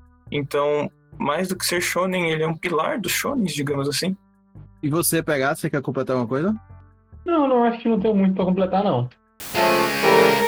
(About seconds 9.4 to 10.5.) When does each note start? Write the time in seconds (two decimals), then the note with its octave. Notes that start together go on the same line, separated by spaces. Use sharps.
9.55 F3 G#3 A3 C#4
10.03 A2 E3 G3 A4 A#4